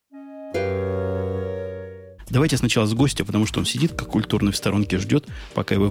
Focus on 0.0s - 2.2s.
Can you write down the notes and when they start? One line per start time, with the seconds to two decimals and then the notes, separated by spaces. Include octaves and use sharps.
0.13 C#4 D#5
0.54 F#2 G4 A#4 B4 C#5 F5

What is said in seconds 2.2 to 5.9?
Давайте сначала с гостя, потому что он сидит как культурный в сторонке, ждет, пока его